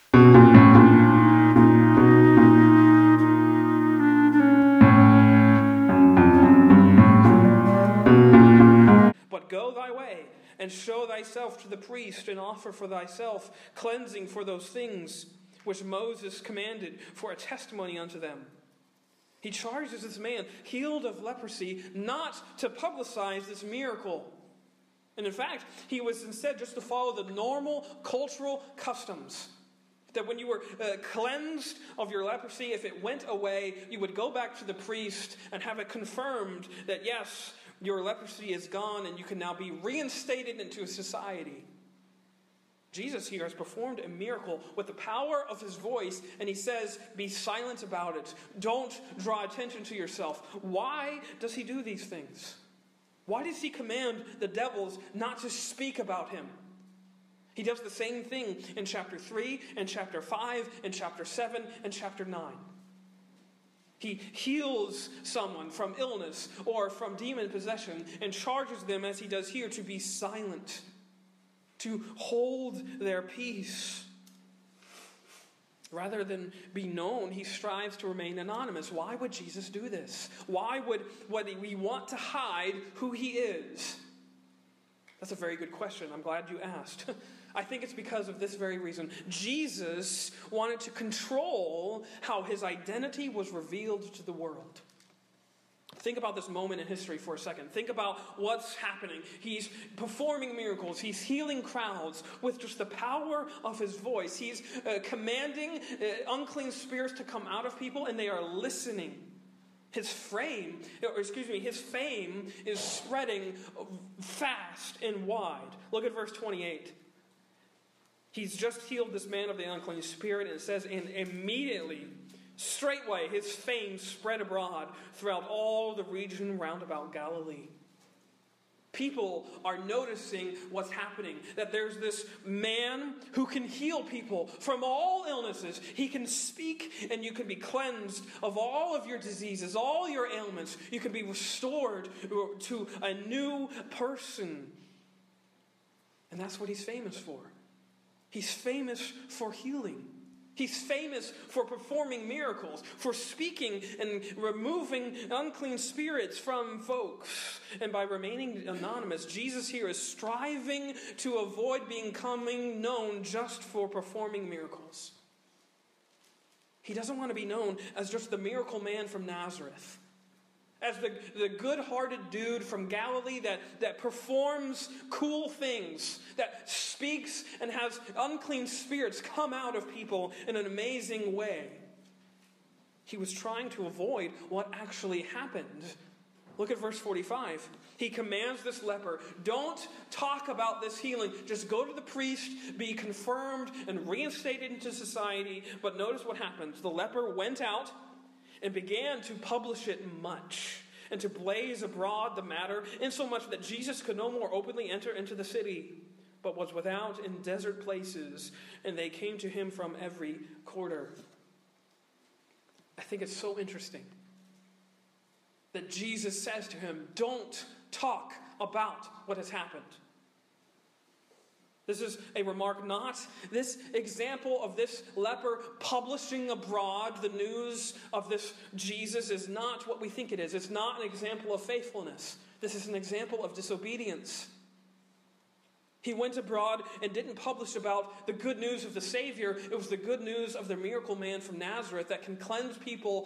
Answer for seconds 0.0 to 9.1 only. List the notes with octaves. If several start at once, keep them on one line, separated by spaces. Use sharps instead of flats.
B2
C4
C#4
A#2 C4
C#4
A2
A#2 D4
D#4
A#2 D#4
B2
A#2
D#4
D4
D4
C#4
A2
F#2
F2
C#4
F#2 C4
G2
A2
A#2 F#3
G3
G3
G#3
B2 A#3
A#2
A#2
G#2